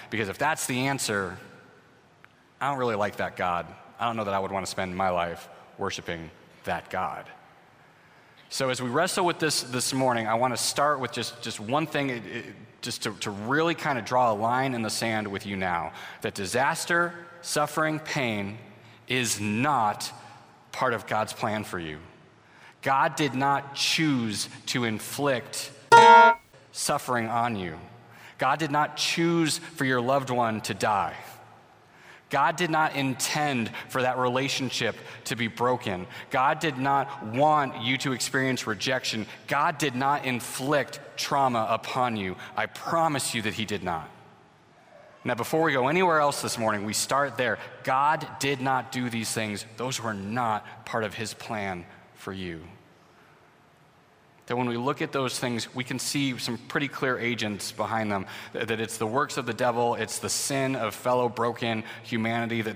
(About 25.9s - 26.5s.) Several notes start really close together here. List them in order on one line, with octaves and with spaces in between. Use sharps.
A#4 A3 A#3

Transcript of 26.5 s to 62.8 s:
suffering on you. God did not choose for your loved one to die. God did not intend for that relationship to be broken. God did not want you to experience rejection. God did not inflict trauma upon you. I promise you that He did not. Now, before we go anywhere else this morning, we start there. God did not do these things, those were not part of His plan for you. That when we look at those things, we can see some pretty clear agents behind them. That it's the works of the devil, it's the sin of fellow broken humanity, that